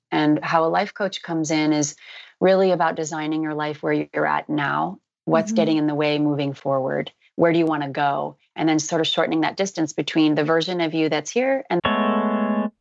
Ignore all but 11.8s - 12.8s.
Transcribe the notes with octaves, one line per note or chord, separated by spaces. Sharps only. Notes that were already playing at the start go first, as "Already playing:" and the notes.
G#3 A3 B3 A4 C#5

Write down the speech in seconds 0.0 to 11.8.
And how a life coach comes in is really about designing your life where you're at now. What's Mhm. getting in the way moving forward? Where do you want to go? And then sort of shortening that distance between the version of you that's here and